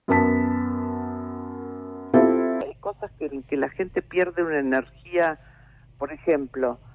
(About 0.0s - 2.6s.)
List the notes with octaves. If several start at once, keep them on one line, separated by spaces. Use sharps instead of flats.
F#2 B3 A#4 A5 B6
C4 E4 F4 G4 A4